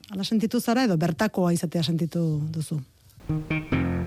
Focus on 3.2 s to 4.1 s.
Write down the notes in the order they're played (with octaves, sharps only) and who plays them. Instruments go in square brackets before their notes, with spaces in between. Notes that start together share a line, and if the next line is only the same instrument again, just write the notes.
[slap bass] D#3
D#3
F2 C3 D#3